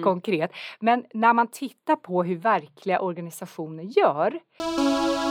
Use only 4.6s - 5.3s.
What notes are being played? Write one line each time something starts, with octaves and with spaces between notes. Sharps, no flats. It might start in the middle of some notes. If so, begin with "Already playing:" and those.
Already playing: E4
C#4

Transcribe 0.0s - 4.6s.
konkret. Men när man tittar på hur verkliga organisationer gör